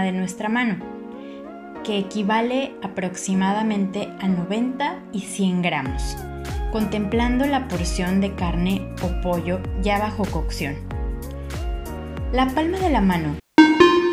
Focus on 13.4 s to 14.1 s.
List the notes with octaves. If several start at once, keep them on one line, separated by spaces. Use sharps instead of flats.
D#4
F4